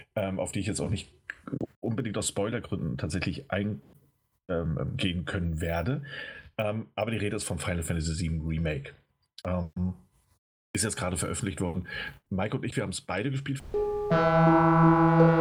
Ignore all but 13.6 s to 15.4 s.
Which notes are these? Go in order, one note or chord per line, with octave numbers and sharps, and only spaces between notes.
G#4
E3 E5
E4
E4
B4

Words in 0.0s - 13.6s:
ähm, auf die ich jetzt auch nicht unbedingt aus Spoilergründen tatsächlich eingehen ähm, gehen können werde. Ähm, aber die Rede ist vom Final Fantasy VII Remake. Ähm, ist jetzt gerade veröffentlicht worden. Mike und ich, wir haben es beide gespielt.